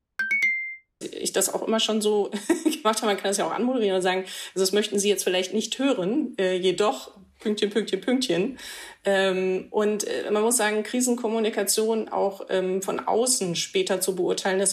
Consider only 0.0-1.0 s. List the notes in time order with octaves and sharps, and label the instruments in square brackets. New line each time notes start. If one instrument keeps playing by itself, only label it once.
[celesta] G6
C#7
C7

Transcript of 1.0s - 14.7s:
ich das auch immer schon so gemacht habe, man kann das ja auch anmoderieren und sagen, also das möchten Sie jetzt vielleicht nicht hören, äh, jedoch Pünktchen, Pünktchen, Pünktchen. Ähm, und äh, man muss sagen, Krisenkommunikation auch ähm, von außen später zu beurteilen, ist